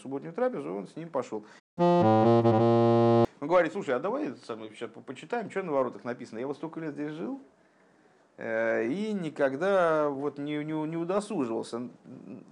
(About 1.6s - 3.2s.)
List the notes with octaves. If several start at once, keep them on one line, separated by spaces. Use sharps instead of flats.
F3
A2
A#2
A#2
A2
A#2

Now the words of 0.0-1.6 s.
субботнюю трапезу, он с ним пошел.